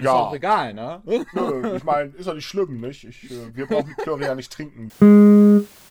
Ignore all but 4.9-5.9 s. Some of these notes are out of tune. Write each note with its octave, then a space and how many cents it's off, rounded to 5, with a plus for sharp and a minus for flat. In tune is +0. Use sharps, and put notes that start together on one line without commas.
G#3 -10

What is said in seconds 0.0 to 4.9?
ist auch egal, ne? Nö, ich meine, ist doch nicht schlimm, nicht? Ich, äh, wir brauchen Chlorid ja nicht trinken.